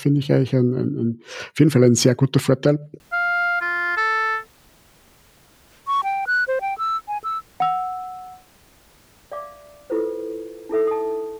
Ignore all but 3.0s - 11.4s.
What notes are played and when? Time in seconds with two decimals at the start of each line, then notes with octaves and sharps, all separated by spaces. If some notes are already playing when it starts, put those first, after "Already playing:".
3.13 F5
3.61 F4
3.97 A4
5.87 C#6
6.04 G5
6.27 F#6
6.48 C5
6.61 G5
6.78 E6
7.08 G#5
7.24 E6
7.60 F#5 E6
9.32 D5 E5 F5 D6
9.90 E4 F4 A4 B4 C5
10.69 D#4 E4 A4 E5
10.87 A5 D#6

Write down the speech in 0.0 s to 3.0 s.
Finde ich eigentlich ein, ein, ein, auf jeden Fall ein sehr guter Vorteil.